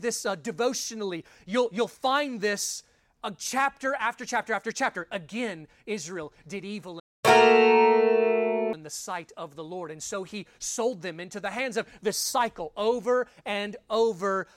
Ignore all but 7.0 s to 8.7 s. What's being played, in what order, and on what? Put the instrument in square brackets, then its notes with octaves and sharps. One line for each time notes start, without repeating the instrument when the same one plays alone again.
[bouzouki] A3 A#3 F#4 A#4